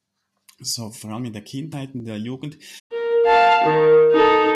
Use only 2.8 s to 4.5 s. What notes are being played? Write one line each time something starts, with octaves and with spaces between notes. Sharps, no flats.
A#4
F5 A5
D#3
D#4 A4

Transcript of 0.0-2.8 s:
so vor allem in der Kindheit, in der Jugend,